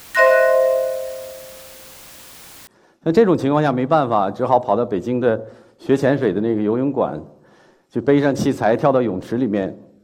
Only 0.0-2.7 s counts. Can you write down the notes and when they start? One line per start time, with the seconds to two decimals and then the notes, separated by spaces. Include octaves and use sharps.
0.15 C5 D#5 E5 C6 F#6 A#6